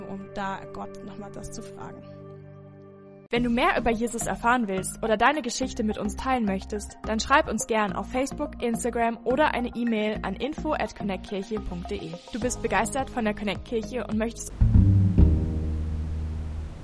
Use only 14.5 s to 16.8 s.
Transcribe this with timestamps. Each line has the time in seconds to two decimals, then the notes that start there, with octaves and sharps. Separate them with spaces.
14.61 A2
14.74 G2 F3
15.18 D#2 D#3